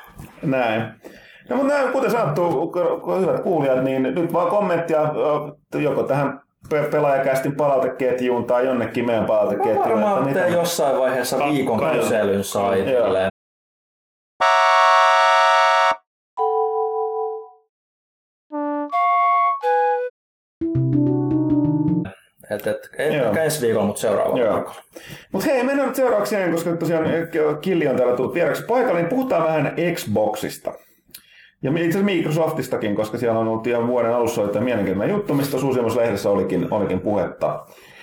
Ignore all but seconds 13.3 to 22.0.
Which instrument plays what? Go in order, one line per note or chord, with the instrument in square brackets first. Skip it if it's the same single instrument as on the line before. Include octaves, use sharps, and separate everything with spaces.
[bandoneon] C#5 E5 F#5 A#5 C#6 D6
[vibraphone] A4 F#5 G5 B5
[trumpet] D4
[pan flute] F5 [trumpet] C#6
[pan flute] B4 [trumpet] G#5
[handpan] E4
C3
D4
F#4
D#4
D4
D#3
F3